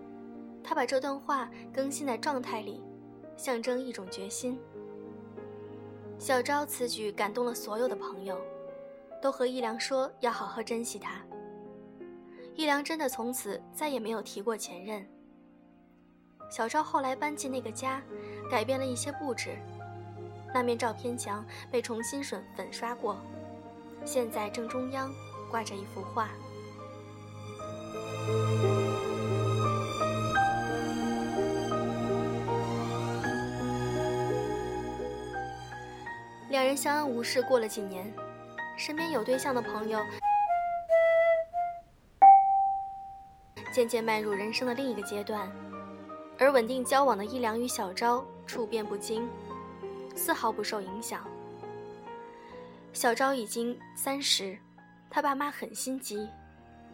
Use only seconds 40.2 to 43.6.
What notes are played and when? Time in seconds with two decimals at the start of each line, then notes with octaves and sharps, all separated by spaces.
40.22 G#5
40.48 F5
40.90 E5
41.54 F5
42.22 G5